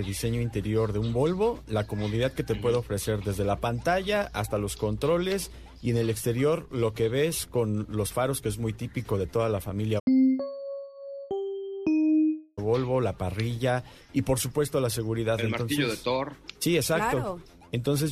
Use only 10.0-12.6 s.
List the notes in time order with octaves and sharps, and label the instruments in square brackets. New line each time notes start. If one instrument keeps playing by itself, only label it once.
[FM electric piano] C4
C#5
G4
D#4